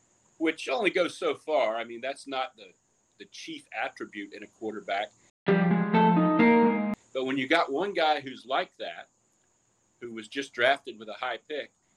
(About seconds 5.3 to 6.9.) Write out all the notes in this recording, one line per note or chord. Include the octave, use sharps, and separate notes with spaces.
F3 G3 G4
G#3
F3 A3 A4
D#4
A#3 D#4 A#4
G#3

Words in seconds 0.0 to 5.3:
which only goes so far. I mean, that's not the the chief attribute in a quarterback.